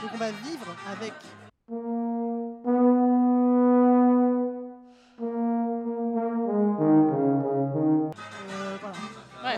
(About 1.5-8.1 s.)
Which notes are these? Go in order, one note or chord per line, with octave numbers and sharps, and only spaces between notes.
A#3
B3
A#3
A#3
A#3
G#3
D#3
C#3
C#3
D#3